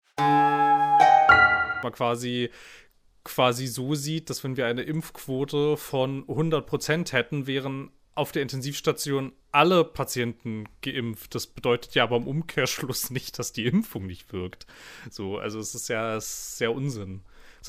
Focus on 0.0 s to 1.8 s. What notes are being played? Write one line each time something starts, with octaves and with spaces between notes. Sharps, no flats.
D3 G#5
D#5 F#5 G5
F6 B6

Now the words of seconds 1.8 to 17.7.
mal quasi quasi so sieht, dass wenn wir eine Impfquote von 100 Prozent hätten, wären auf der Intensivstation alle Patienten geimpft. Das bedeutet ja aber im Umkehrschluss nicht, dass die Impfung nicht wirkt. So, also es ist ja sehr Unsinn. Es